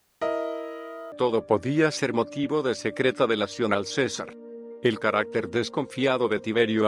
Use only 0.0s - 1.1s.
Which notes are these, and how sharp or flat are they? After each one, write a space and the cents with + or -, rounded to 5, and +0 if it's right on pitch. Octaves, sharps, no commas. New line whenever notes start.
E4 +0 A#4 +0 D#5 +0